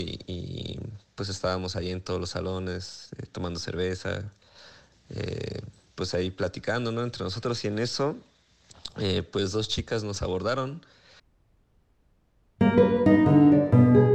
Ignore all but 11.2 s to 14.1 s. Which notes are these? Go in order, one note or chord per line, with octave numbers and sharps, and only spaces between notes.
A#3
B4
D#4
D3
D5
B2
G#4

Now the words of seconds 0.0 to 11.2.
Y, pues estábamos ahí en todos los salones, eh, tomando cerveza, eh, pues ahí platicando, ¿no? Entre nosotros y en eso, eh, pues dos chicas nos abordaron.